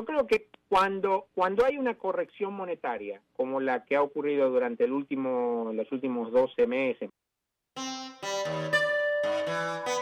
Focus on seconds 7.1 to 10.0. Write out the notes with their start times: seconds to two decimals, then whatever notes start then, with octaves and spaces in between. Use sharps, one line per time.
7.76 C4
8.23 G3
8.45 D#2
8.73 D5
9.23 G#2
9.47 E3
9.86 B3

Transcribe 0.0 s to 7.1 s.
creo que cuando, cuando hay una corrección monetaria, como la que ha ocurrido durante el último, los últimos 12 meses